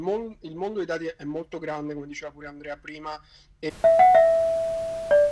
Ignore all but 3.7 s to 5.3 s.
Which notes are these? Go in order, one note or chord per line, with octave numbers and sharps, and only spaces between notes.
E5
F#5
E5
D5